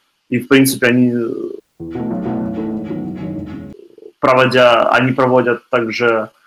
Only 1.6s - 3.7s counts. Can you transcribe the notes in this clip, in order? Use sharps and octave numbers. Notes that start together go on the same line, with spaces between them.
E2
B2 A3
B1
B2 A3 E4
F#2
E3 A3 E4 A4
G#2
D#3 F#3 B3
F#1
F#2 D#3
E1
C#3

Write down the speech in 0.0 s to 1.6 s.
и, в принципе, они